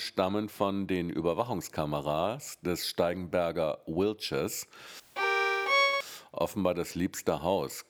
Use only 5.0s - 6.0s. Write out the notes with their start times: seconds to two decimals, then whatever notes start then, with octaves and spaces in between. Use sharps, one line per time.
5.16 G4 A#4
5.68 C#5 C#6